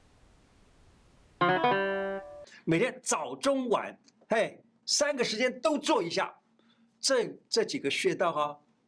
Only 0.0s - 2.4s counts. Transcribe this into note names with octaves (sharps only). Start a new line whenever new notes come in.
F3
F#3
E4
B3
G3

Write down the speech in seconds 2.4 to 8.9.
每天早中晚，嘿。三个时间都做一下，这这几个穴道哈，